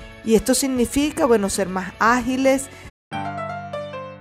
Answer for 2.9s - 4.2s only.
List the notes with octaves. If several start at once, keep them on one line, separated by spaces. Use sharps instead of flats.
G2 D3 G5
F5
E5
F5
D5
C5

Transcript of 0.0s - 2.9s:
Y esto significa, bueno, ser más ágiles,